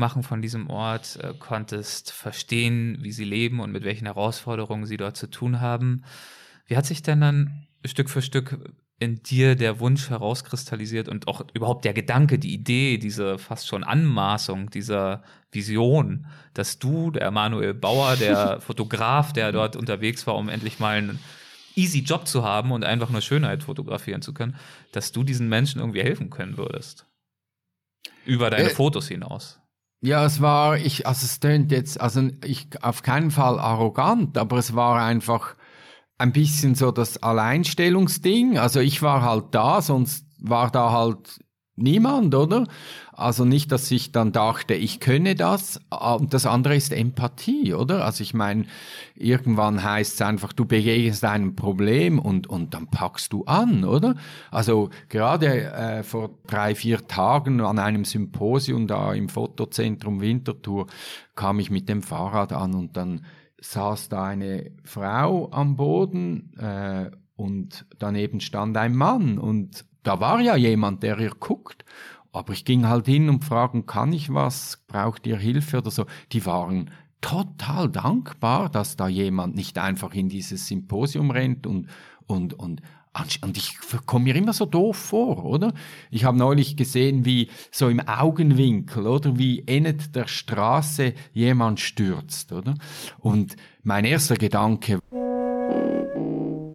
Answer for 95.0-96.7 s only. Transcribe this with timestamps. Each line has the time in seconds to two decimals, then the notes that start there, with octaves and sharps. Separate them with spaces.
95.14 B3 C#5
95.68 D#1
96.15 A1 D#3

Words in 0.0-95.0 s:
machen von diesem Ort, äh, konntest verstehen, wie sie leben und mit welchen Herausforderungen sie dort zu tun haben. Wie hat sich denn dann Stück für Stück in dir der Wunsch herauskristallisiert und auch überhaupt der Gedanke, die Idee, diese fast schon Anmaßung dieser Vision, dass du, der Manuel Bauer, der Fotograf, der dort unterwegs war, um endlich mal einen easy Job zu haben und einfach nur Schönheit fotografieren zu können, dass du diesen Menschen irgendwie helfen können würdest. Über deine äh, Fotos hinaus. Ja, es war, ich, also es tönt jetzt, also ich auf keinen Fall arrogant, aber es war einfach, ein bisschen so das Alleinstellungsding. Also ich war halt da, sonst war da halt niemand, oder? Also nicht, dass ich dann dachte, ich könne das. Und das andere ist Empathie, oder? Also ich meine, irgendwann heißt es einfach, du begegnest einem Problem und, und dann packst du an, oder? Also gerade äh, vor drei, vier Tagen an einem Symposium da im Fotozentrum Winterthur kam ich mit dem Fahrrad an und dann saß da eine Frau am Boden äh, und daneben stand ein Mann und da war ja jemand, der ihr guckt. Aber ich ging halt hin und fragen, kann ich was? Braucht ihr Hilfe oder so? Die waren total dankbar, dass da jemand nicht einfach in dieses Symposium rennt und, und, und und ich komme mir immer so doof vor, oder? Ich habe neulich gesehen, wie so im Augenwinkel, oder wie endet der Straße jemand stürzt, oder? Und mein erster Gedanke